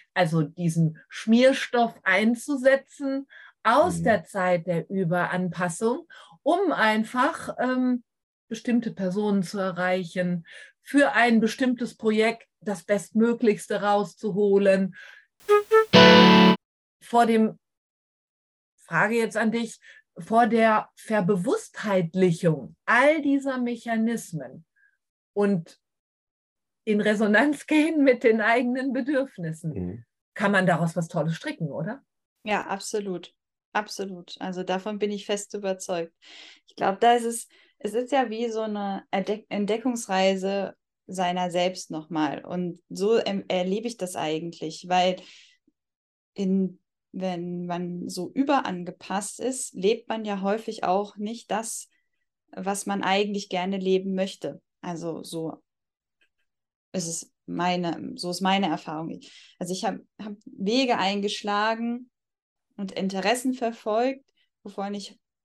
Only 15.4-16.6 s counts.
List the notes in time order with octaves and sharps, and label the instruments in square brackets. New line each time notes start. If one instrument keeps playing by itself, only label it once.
[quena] G#4
A4
[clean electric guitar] F#3 A3 E4 [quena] B4